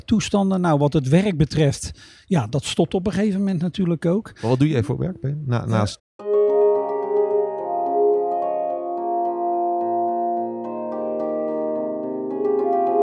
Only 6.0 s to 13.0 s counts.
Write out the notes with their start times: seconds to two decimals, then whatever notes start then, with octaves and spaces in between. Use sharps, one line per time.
6.19 G#3 D#5
6.33 C#5
6.47 C#3 A#4
6.61 G#4
6.75 C#3 G4
6.89 G4
7.02 G#3 G4
7.16 G#4
7.31 C#3 A#4
7.58 F3
7.86 C#3
8.13 F3
8.31 D#5
8.42 F3 C#5
8.70 F3
8.97 A#3
9.25 F3
9.53 F3
9.81 A#2
10.08 A#2
10.37 A#2
10.64 D#3 C5
10.92 D#3 G4
11.19 D#3 G4
11.48 D#3
11.75 C3
12.03 C3
12.30 C#4 G#4
12.44 G4
12.59 C#4 F4
12.72 G4
12.87 F3 G#4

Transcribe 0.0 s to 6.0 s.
toestanden. Nou, wat het werk betreft, ja, dat stopt op een gegeven moment natuurlijk ook. Maar wat doe jij voor werk? Ben? Na, naast,